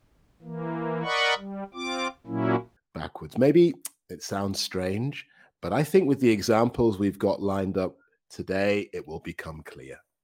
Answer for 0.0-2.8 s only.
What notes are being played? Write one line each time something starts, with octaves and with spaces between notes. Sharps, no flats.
E3 A#3
A#4 D5 D#5 F#5 B5 C#6
G3
C4 F4 D6
A#2 F#3 A#3 C#4 E4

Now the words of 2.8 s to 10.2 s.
backwards. Maybe it sounds strange, but I think with the examples we've got lined up today, it will become clear.